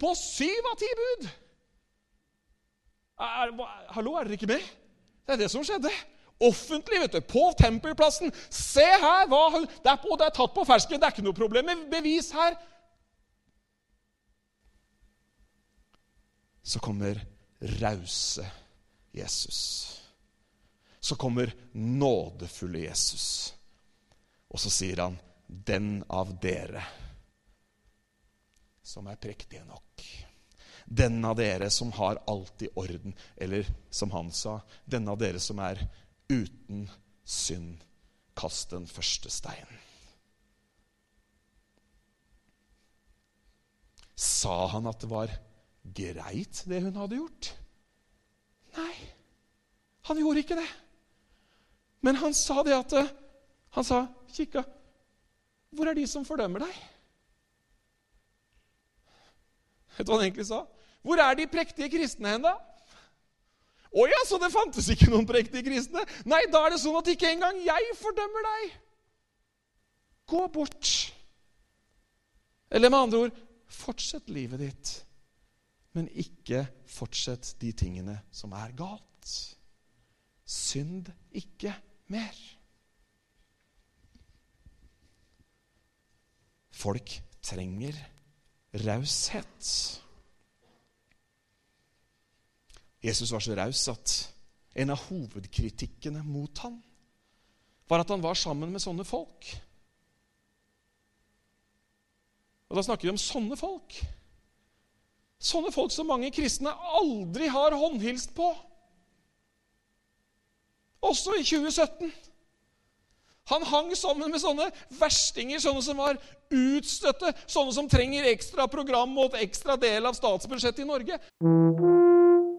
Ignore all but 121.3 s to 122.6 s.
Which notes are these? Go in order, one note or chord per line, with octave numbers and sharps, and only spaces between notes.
E3
F4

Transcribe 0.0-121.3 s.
på syv av ti bud. Er, hallo, er dere ikke med? Det er det som skjedde. Offentlig, vet du. På tempelplassen. Se her! Hva, det, er på, det er tatt på fersken. Det er ikke noe problem med bevis her. Så kommer rause Jesus så kommer nådefulle Jesus. Og så sier han, 'Den av dere som er prektige nok'. Den av dere som har alt i orden. Eller som han sa, den av dere som er uten synd. Kast den første steinen. Sa han at det var greit, det hun hadde gjort? Nei, han gjorde ikke det. Men han sa det at eh, Han sa, 'Kikka, hvor er de som fordømmer deg?' Vet du hva han egentlig sa? 'Hvor er de prektige kristne hen, da?' Å ja, så det fantes ikke noen prektige kristne? Nei, da er det sånn at ikke engang jeg fordømmer deg. Gå bort. Eller med andre ord, fortsett livet ditt, men ikke fortsett de tingene som er galt. Synd ikke mer. Folk trenger raushet. Jesus var så raus at en av hovedkritikkene mot ham var at han var sammen med sånne folk. Og Da snakker vi om sånne folk. Sånne folk som mange kristne aldri har håndhilst på. Også i 2017. Han hang sammen med sånne verstinger, sånne som var utstøtte, sånne som trenger ekstra program og et ekstra del av statsbudsjettet i Norge.